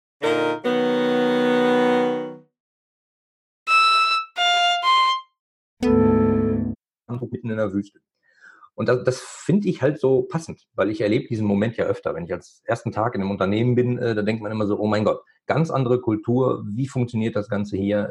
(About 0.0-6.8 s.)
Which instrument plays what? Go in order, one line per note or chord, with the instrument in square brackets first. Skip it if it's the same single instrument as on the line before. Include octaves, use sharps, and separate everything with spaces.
[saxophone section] A#2 D3 D#4 A#4
D#3 F#3 B3
[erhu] E6
F5
C6
[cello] D2 G#2 [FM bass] B3 [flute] A4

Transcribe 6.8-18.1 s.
mitten in der Wüste. Und das, das finde ich halt so passend, weil ich erlebe diesen Moment ja öfter. Wenn ich als ersten Tag in einem Unternehmen bin, äh, da denkt man immer so, oh mein Gott, ganz andere Kultur, wie funktioniert das Ganze hier?